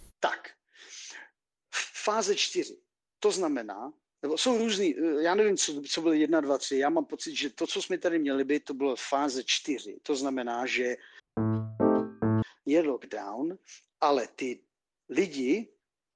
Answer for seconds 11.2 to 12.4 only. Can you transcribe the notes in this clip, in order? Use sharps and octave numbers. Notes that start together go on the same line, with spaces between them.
A2
A3 C4 D#4 G4
A2